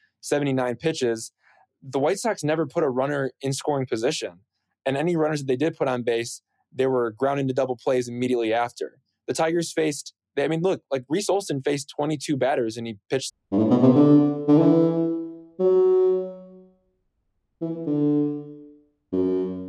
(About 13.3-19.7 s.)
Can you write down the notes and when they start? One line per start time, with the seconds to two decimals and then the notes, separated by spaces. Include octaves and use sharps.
13.52 G2
13.58 A2
13.70 B2
13.82 C3
13.95 D3
14.48 D3
14.58 E3
15.60 F#3
17.61 E3
17.87 D3
19.13 F#2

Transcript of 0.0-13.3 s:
79 pitches. The White Sox never put a runner in scoring position. And any runners that they did put on base, they were ground into double plays immediately after. The Tigers faced, I mean, look, like Reese Olson faced 22 batters and he pitched